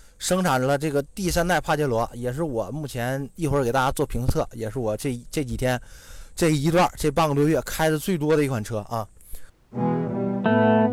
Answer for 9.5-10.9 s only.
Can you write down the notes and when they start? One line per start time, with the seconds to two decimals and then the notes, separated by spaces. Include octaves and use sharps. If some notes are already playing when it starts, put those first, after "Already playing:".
9.73 B2 E3 G#3
10.08 B2 G3
10.46 A2 A3 B3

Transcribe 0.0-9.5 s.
生产了这个第三代帕杰罗，也是我目前一会儿给大家做评测，也是我这这几天这一段这半个多月开的最多的一款车啊。